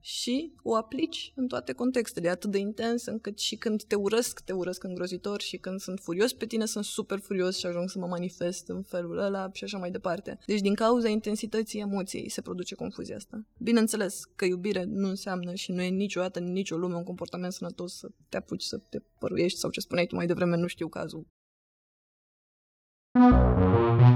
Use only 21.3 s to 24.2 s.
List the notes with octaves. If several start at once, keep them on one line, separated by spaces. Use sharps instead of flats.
B3
B1
F#2
A#2
B2